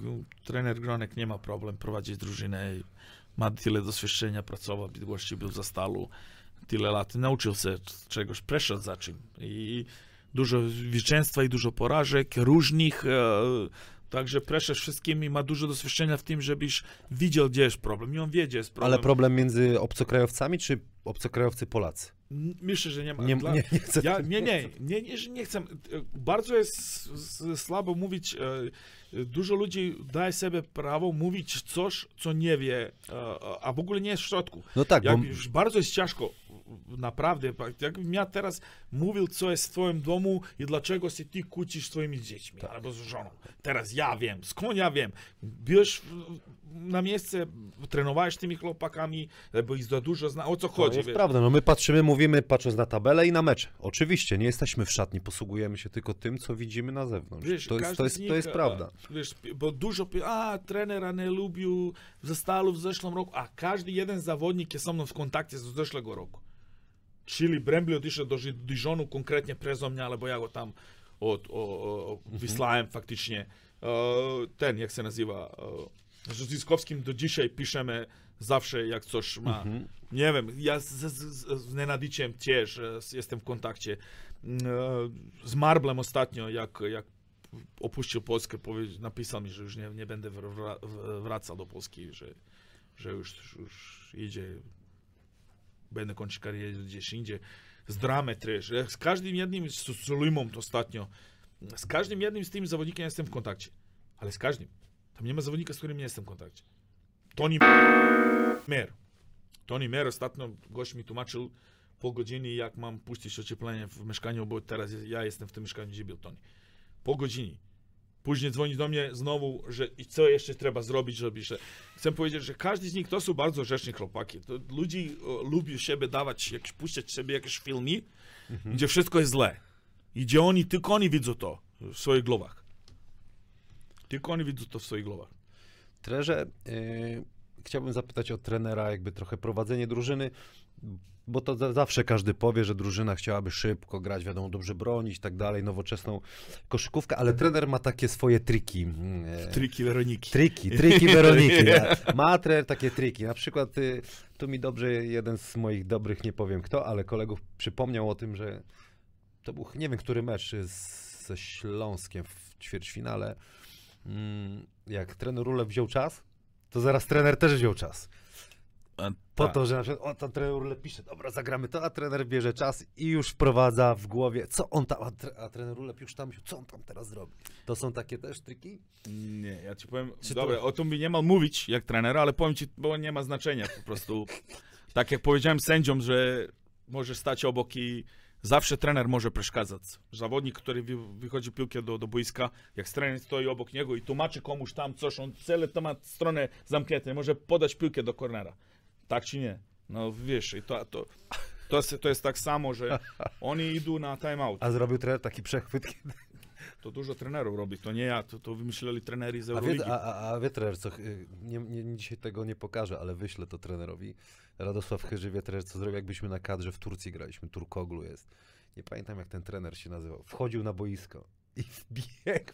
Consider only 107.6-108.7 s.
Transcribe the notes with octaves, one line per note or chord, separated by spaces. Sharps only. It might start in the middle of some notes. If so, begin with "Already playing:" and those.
A#3 B3 D4 D#4 F#4